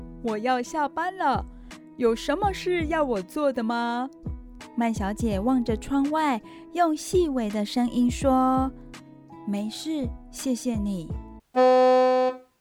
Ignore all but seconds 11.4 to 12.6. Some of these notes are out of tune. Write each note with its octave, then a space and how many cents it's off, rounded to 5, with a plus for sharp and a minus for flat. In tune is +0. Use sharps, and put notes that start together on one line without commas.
C4 -45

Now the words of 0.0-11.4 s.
：“我要下班了，有什么事要我做的吗？”麦小姐望着窗外，用细微的声音说：“没事，谢谢你。